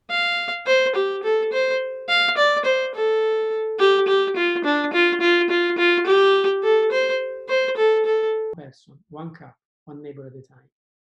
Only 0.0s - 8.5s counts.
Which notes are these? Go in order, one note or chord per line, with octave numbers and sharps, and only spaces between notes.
F5
C5
G4
A4
C5
F5
D5
C5
A4
G4
G4
F4
D4
F4
F4
F4
F4
G4
A4
C5
C5
A4
A4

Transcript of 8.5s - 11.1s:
person, one cup, one neighbor at a time